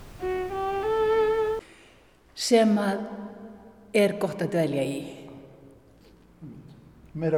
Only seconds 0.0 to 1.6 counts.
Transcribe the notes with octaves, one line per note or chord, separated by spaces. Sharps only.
F#4
G4
A4